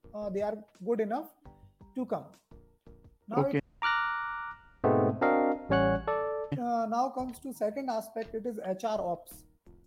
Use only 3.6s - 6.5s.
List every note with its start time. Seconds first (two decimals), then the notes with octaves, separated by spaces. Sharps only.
3.82 A#5 D6 F6 F#6 A#6
4.84 G#2 B2 G#3 A3 B3 C4
5.21 C4 D4 F#4 A#4 D#5 F5
5.69 A1 G3 C#4 C#5 F#5 F#6
6.08 A4 D5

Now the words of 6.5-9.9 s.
it uh, now comes to second aspect it is hr ops